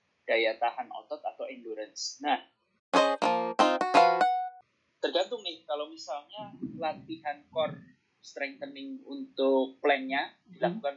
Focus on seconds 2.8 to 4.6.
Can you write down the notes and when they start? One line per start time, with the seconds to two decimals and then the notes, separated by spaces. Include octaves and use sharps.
2.93 C#4 D4 G#4 C5 D#5
3.22 F3 F#3 A#3
3.59 C4 D#4 F4
3.81 F#4
3.94 F3 F4 F#4 B4 F5
4.21 F#5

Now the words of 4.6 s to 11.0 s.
tergantung nih kalau misalnya latihan core strengthening untuk planknya dilakukan